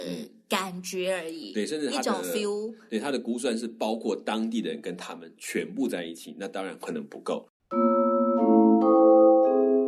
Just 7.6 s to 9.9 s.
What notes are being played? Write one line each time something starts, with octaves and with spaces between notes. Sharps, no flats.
A#3 B3 F4 C#5 E6
A3 C#4 E4 A4 F5 A#5
E4 A4 C5 G5 C#6 D#6
C4 G#4 E5